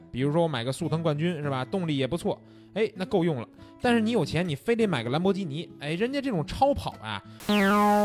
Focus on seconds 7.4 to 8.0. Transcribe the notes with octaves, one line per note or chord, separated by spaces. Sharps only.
G#3
G3
G#3